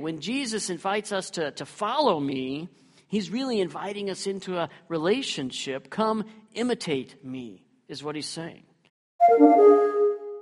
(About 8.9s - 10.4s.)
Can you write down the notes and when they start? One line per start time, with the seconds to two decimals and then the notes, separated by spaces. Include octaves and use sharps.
9.21 F5
9.30 A#4
9.39 D4
9.48 F5
9.57 G#4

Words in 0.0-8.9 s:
When Jesus invites us to, to follow me, he's really inviting us into a relationship. Come imitate me, is what he's saying.